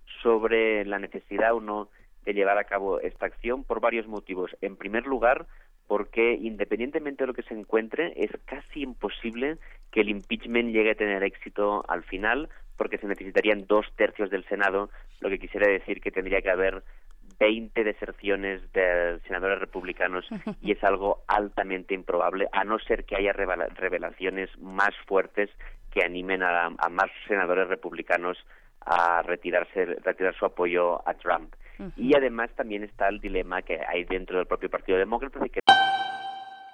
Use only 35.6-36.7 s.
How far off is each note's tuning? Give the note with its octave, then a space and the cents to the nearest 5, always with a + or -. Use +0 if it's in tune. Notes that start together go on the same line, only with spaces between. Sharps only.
G5 -20